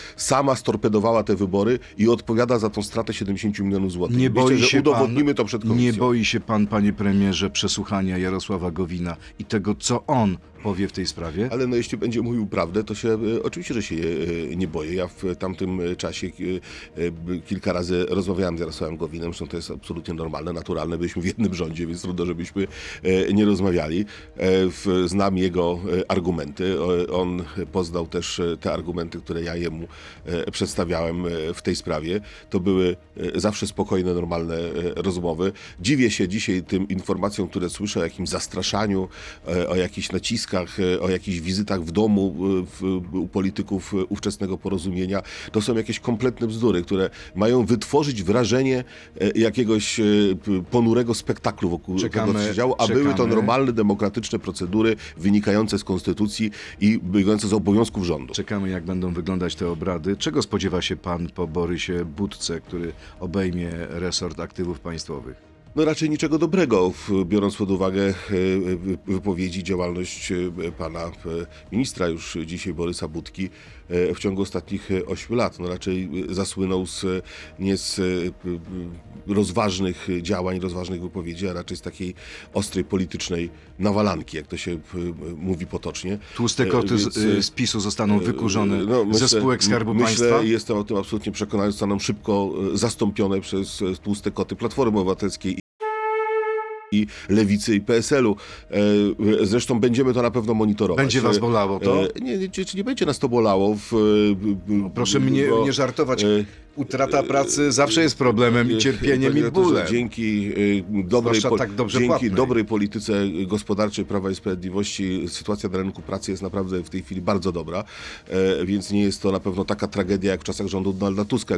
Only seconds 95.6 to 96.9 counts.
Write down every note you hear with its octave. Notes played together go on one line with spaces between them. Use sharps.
A4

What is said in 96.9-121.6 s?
i Lewicy i PSL-u. E, Zresztą będziemy to na pewno monitorować. Będzie was bolało to? E, Nie, nie, nie będzie nas to bolało. W, proszę mnie nie żartować. Utrata pracy zawsze jest problemem i cierpieniem Panie i bólem. Dzięki, y, dobrej, po- tak dzięki płatnej. dobrej polityce gospodarczej Prawa i Sprawiedliwości sytuacja na rynku pracy jest naprawdę w tej chwili bardzo dobra, e, więc nie jest to na pewno taka tragedia jak w czasach rządu Donalda Tuska,